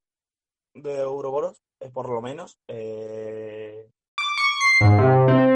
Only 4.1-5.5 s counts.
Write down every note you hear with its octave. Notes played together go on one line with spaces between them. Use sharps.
D6
C#6
C7
G#2
C3
C4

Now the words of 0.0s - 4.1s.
de Ouroboros, eh, por lo menos, eh,